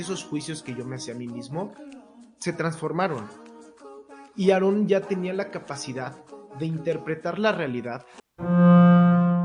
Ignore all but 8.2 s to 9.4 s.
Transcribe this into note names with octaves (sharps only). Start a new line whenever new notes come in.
F3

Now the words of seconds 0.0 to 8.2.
esos juicios que yo me hacía a mí mismo se transformaron. Y Aarón ya tenía la capacidad de interpretar la realidad